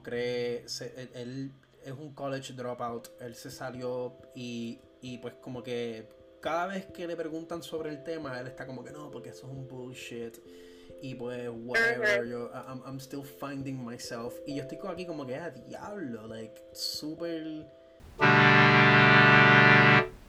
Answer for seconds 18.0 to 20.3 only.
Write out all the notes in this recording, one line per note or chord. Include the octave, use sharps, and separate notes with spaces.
B2 D3 G3 A3 D4 G4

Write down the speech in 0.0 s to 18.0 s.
cree, él, es un college dropout. Él se salió y, y pues como que cada vez que le preguntan sobre el tema, él está como que no, porque eso es un bullshit. Y pues, whatever, yo, I'm, I'm still finding myself. Y yo estoy aquí como que, a ah, diablo, like, super